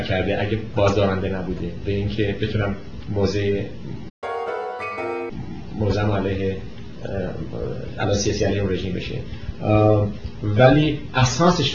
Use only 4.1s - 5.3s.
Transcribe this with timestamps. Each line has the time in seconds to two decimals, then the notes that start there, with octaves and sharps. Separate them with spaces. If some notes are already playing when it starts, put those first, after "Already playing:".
4.23 G4 A#4 C#5 D#5 F5 F#5
4.46 A4 B4 E5 F#5 F6
4.79 D6 B6 C#7 D#7
4.97 C4 F4 A#4 E5 G5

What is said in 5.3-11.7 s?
موضع علیه علا سیاسی علیه رژیم بشه. ولی اساسش